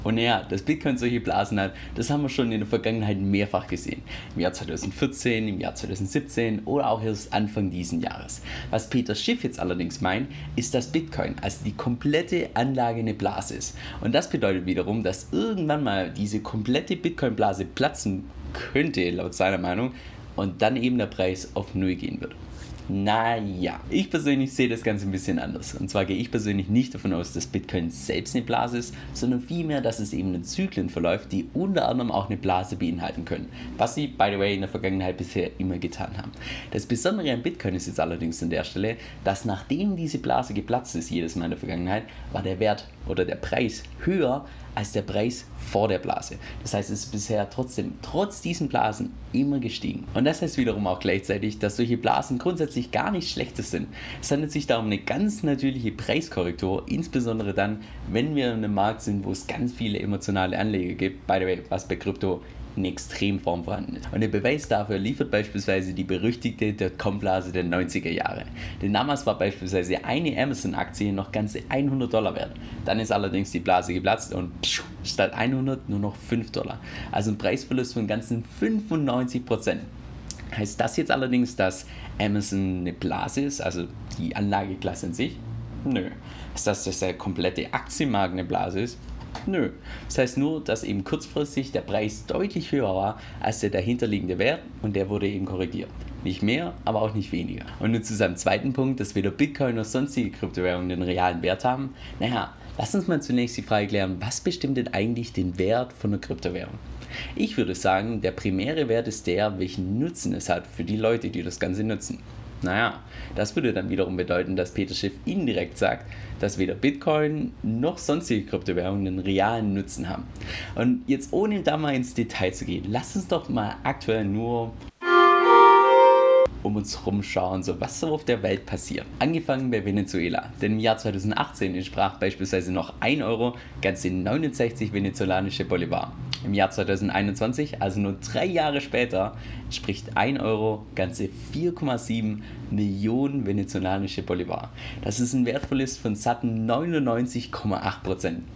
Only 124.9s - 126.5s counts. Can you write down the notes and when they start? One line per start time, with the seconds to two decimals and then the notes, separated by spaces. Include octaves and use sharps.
125.03 F4 G4
125.40 G4 A#4
125.84 C5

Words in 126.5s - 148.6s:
um uns rumschauen, so was so auf der Welt passiert. Angefangen bei Venezuela, denn im Jahr 2018 entsprach beispielsweise noch 1 Euro ganze 69 venezolanische Bolivar. Im Jahr 2021, also nur drei Jahre später, entspricht 1 Euro ganze 4,7 Millionen venezolanische Bolivar. Das ist ein Wertverlust von satten 99,8 Prozent.